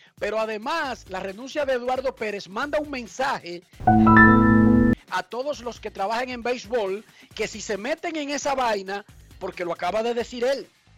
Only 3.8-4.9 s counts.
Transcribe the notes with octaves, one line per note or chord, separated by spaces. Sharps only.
A2 F#5
A2 B5 E6
E6 A6
B3
A2
B3